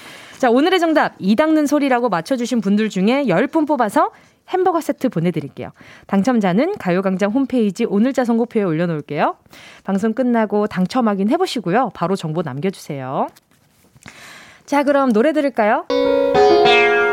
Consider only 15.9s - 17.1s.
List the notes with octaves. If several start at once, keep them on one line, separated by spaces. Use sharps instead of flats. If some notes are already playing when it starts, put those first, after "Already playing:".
Already playing: C#4 B4
A#4
B3 G#4
F4
A#3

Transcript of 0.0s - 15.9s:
자, 오늘의 정답, 이 닦는 소리라고 맞춰주신 분들 중에 10분 뽑아서 햄버거 세트 보내드릴게요. 당첨자는 가요광장 홈페이지 오늘자 선곡표에 올려놓을게요. 방송 끝나고 당첨 확인 해보시고요. 바로 정보 남겨주세요. 자, 그럼 노래 들을까요?